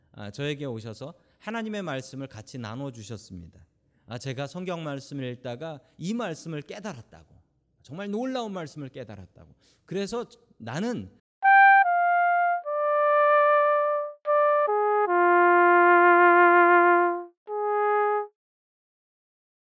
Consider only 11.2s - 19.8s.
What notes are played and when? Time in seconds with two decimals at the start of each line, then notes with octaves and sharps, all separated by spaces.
11.44 G5
11.85 F5
12.66 D5
14.27 D5
14.68 G#4
15.08 F4
17.50 G#4